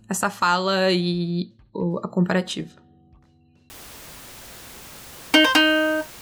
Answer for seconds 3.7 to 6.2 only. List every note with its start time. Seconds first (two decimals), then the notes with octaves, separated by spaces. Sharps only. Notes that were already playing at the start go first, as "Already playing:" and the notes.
5.34 D#4
5.44 C5
5.55 D#4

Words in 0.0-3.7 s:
Essa fala e o, a comparativa.